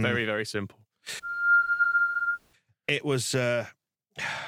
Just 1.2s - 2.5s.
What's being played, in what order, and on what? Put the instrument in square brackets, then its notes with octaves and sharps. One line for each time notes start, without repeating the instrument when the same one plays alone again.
[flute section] F6